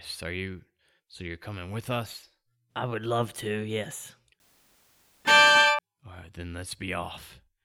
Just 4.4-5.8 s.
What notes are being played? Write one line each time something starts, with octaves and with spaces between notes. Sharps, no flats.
D5 A5 D6 G6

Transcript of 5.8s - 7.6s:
All right, then let's be off.